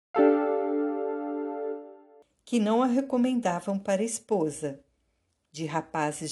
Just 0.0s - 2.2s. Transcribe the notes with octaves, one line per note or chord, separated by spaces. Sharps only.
D4 G4 A4 F5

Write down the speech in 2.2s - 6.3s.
que não a recomendavam para esposa. De rapazes